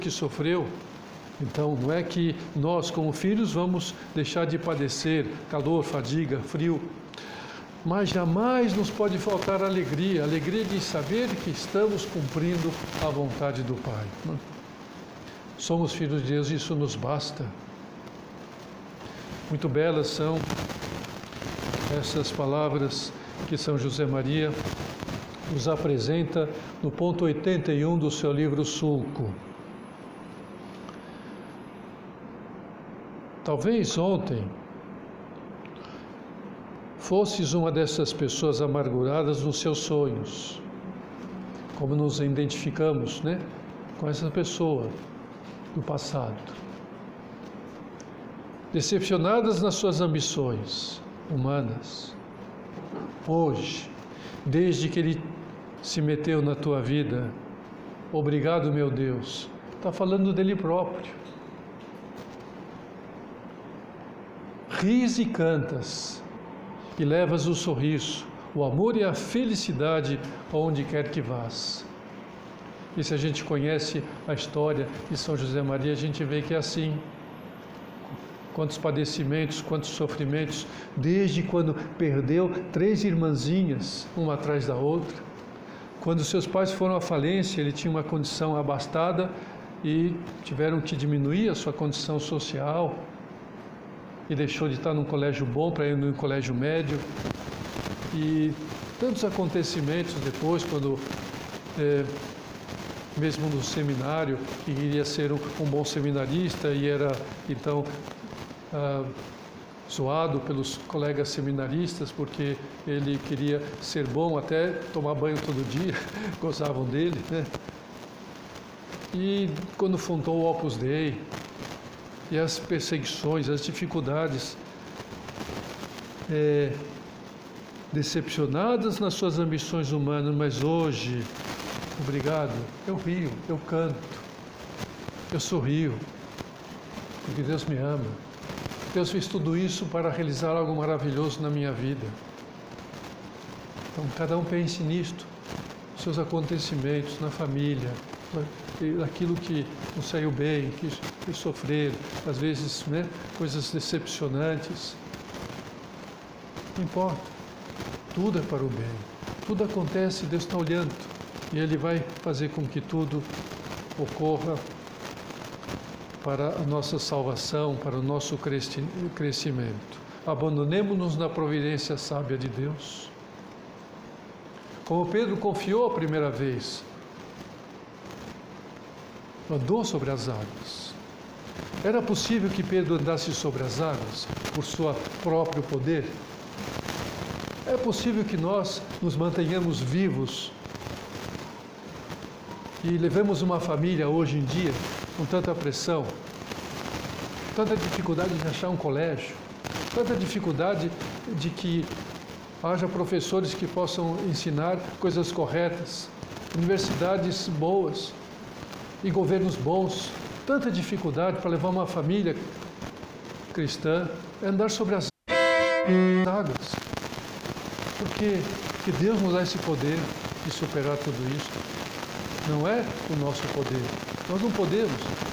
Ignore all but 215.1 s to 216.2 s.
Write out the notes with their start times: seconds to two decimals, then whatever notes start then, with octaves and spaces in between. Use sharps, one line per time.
215.29 E4 C5
215.85 F#3 F#4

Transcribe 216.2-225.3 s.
águas. Porque que Deus nos dá esse poder de superar tudo isso não é o nosso poder. Nós não podemos.